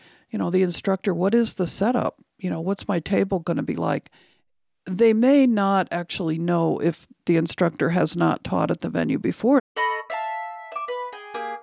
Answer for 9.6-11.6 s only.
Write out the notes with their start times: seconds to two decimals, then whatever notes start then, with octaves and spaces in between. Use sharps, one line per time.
9.76 A4 D#5 B5 C#6
10.10 E5 F5 A5
10.72 E5 D6
10.88 B4
11.13 G#4 G5
11.34 A#3 G4 G#4 E6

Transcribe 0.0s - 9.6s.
you know, the instructor, what is the setup? You know, what's my table going to be like? They may not actually know if the instructor has not taught at the venue before.